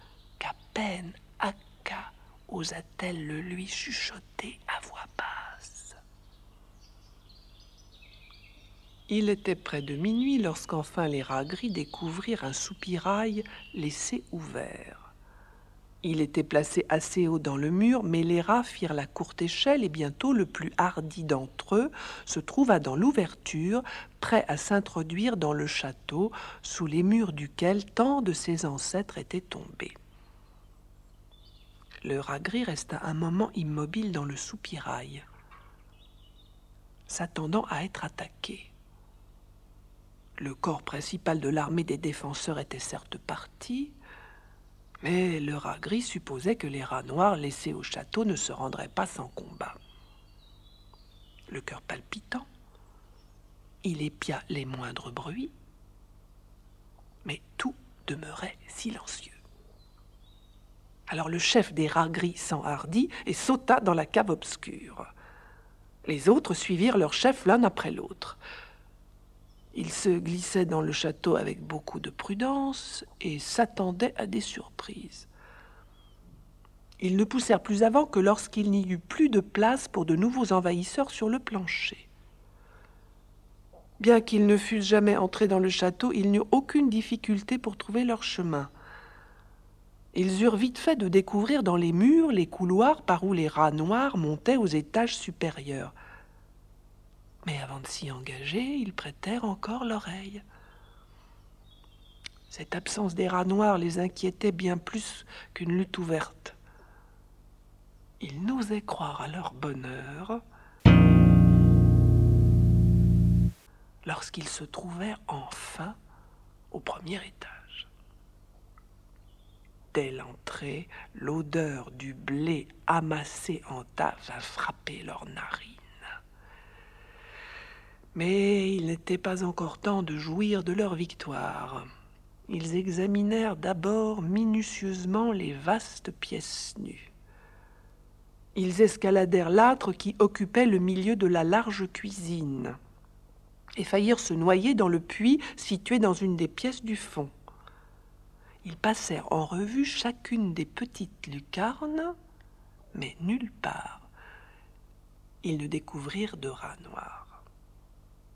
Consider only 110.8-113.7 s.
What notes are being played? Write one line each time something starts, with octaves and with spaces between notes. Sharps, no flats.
A#1 F2 D#3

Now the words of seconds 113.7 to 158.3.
lorsqu'ils se trouvèrent enfin au premier étage. Dès l'entrée, l'odeur du blé amassé en tas vint frapper leurs narines. Mais il n'était pas encore temps de jouir de leur victoire. Ils examinèrent d'abord minutieusement les vastes pièces nues. Ils escaladèrent l'âtre qui occupait le milieu de la large cuisine et faillirent se noyer dans le puits situé dans une des pièces du fond. Ils passèrent en revue chacune des petites lucarnes, mais nulle part ils ne découvrirent de rat noir.